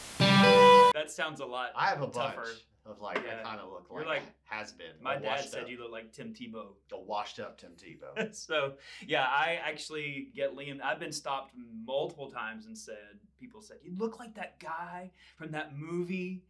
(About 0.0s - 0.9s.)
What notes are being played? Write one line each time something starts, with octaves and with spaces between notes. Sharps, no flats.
G3
B4